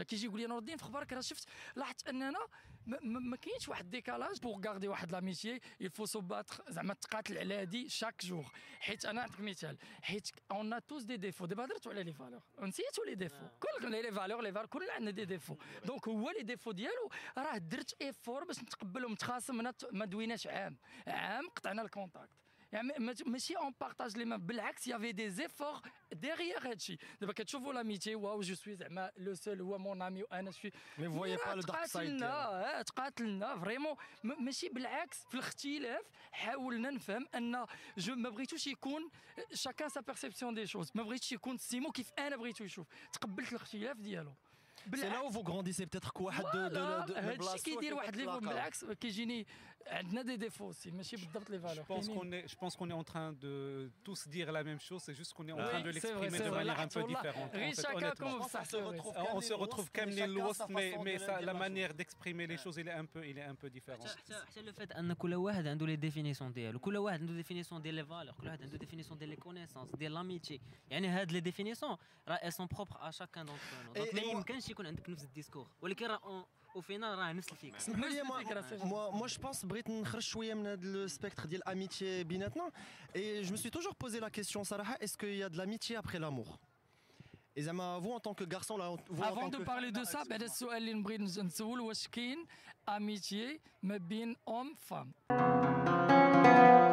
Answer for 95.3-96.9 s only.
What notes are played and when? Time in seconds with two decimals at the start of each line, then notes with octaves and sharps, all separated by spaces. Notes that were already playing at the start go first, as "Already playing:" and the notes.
Already playing: C#3 B3
95.38 F2
95.63 C#3
95.86 F3
96.09 F#2 C#4
96.33 F3
96.44 B3
96.56 F3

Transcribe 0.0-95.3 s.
كيجي يقول لي نور الدين في أخبارك راه شفت لاحظت أننا ما, ما, كاينش واحد décalage pour garder واحد l'amitié il faut se battre زعما تقاتل على هادي chaque jour حيت أنا نعطيك مثال حيت on a tous des défauts دابا هضرتوا على les valeurs نسيتوا les défauts كل les valeurs les valeurs كلنا عندنا des défauts donc هو les défauts ديالو راه درت effort باش نتقبلهم متخاصم ما دويناش عام. عام قطعنا ال contact يعني ما- ماشي اون بارطاج لي مام بالعكس يافي دي زيفور ديغيير هادشي دابا كتشوفوا لاميتي واو جو سوي زعما لو سول هو مون امي وانا سوي Mais vous voyez pas le dark side تقاتلنا ديالو. آه، تقاتلنا فريمون م- ماشي بالعكس في الاختلاف حاولنا نفهم ان جو ما بغيتوش يكون شاكان سا بيرسيبسيون دي شوز ما بغيتش يكون سيمو كيف انا بغيتو يشوف تقبلت الاختلاف ديالو C'est là où vous grandissez peut-être كواحد de, de, فوالا، de, de هادشي بلاصتو كيدير واحد لي كيتلاقى. بالعكس كيجيني عندنا دي ديفو سي ماشي بالضبط لي Je فالور pense qu'on est, je pense qu'on est en train de tous dire la même chose, c'est juste qu'on est en Oui, train de c'est vrai, l'exprimer c'est de vrai. manière un peu Wallah, différente. غير en fait, chacun honnêtement. comme ça, c'est vrai. On se retrouve comme les Lost, mais, mais ça- la manière d'exprimer les choses, il est un peu, il est un peu différent. حتى حتى لو فات ان كل واحد عنده لي ديفينيسيون ديالو كل واحد عنده ديفينيسيون ديال لي فالور كل واحد عنده ديفينيسيون ديال لي كونيسونس ديال لاميتي يعني هاد لي ديفينيسيون راه سون بروبر ا شاكان دونك نو دونك Et- ما et moi- يمكنش يكون عندك نفس الديسكور ولكن راه او فينال راه نفس الفكره اسمحوا لي moi, moi, moi je pense بغيت نخرج شويه من هذا السبيكتر ديال الاميتي بيناتنا et je me suis toujours posé la question صراحه est-ce qu'il y a de l'amitié après l'amour et زعما vous en tant que garçon là vous en افون tant دو que بارلي دو سا بعد السؤال اللي نبغي نز- نسول واش كاين اميتيي ما بين اوم فام